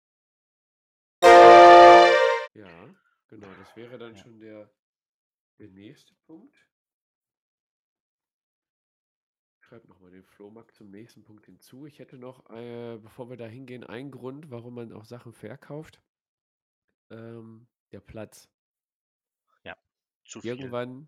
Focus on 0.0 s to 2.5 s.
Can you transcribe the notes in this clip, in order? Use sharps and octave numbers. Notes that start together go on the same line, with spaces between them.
F3 A#4 C5 D5 A#6